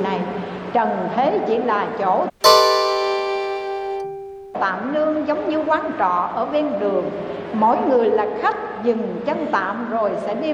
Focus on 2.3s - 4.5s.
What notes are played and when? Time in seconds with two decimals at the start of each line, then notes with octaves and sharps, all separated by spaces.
2.44 G4 A4 B4 D5 D#5 C6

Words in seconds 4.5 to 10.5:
tạm nương giống như quán trọ ở ven đường. Mỗi người là khách dừng chân tạm rồi sẽ đi